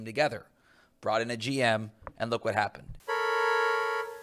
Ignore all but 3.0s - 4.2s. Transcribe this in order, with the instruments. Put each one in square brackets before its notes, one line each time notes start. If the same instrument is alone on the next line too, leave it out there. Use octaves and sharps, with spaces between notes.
[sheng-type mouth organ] A4 A#4 C#5 B5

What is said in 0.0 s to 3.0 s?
together. Brought in a GM, and look what happened.